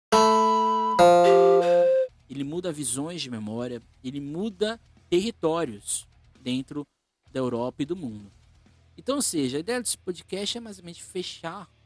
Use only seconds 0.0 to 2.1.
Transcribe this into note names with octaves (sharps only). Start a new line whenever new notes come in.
A3 B5
F3
G4
C5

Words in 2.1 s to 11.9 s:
ele muda visões de memória, ele muda territórios dentro da Europa e do mundo. Então, ou seja, a ideia desse podcast é mais ou menos fechar